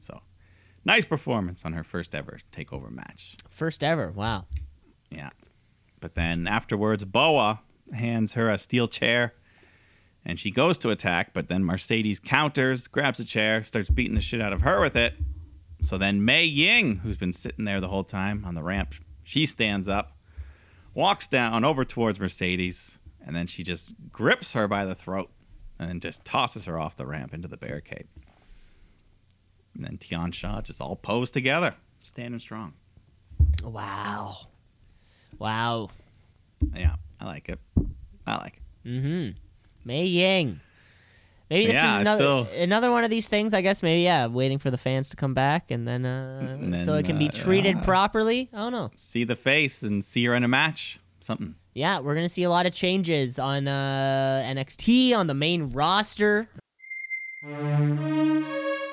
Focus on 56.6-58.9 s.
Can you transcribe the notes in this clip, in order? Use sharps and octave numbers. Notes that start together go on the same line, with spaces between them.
C7
D3
D#4
C#5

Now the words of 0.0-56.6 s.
So nice performance on her first ever takeover match. first ever wow Yeah. But then afterwards, Boa hands her a steel chair and she goes to attack, but then Mercedes counters, grabs a chair, starts beating the shit out of her with it. So then Mei Ying, who's been sitting there the whole time on the ramp, she stands up, walks down over towards Mercedes, and then she just grips her by the throat and then just tosses her off the ramp into the barricade. And then Tian Sha just all posed together, standing strong. wow wow Yeah, I like it. I like it. mm-hmm mei ying maybe this Yeah, is another, still- another one of these things i guess maybe yeah waiting for the fans to come back and then uh And so it can be uh, treated yeah. properly i don't know see the face and see her in a match. something. Yeah, we're gonna see a lot of changes on uh, NXT on the main roster